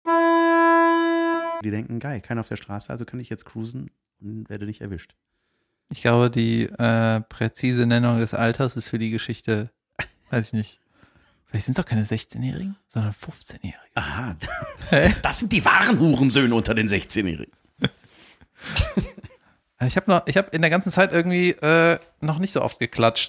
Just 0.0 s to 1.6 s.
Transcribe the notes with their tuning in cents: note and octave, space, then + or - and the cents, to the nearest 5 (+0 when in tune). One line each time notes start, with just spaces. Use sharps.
E4 +20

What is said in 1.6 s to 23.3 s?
die denken, geil, keiner auf der Straße, also kann ich jetzt cruisen und werde nicht erwischt. Ich glaube, die äh, präzise Nennung des Alters ist für die Geschichte, weiß ich nicht. Vielleicht sind es auch keine 16-Jährigen, sondern 15-Jährige. Aha, das sind die wahren Hurensöhne unter den 16-Jährigen. Ich habe noch, ich habe in der ganzen Zeit irgendwie äh, noch nicht so oft geklatscht.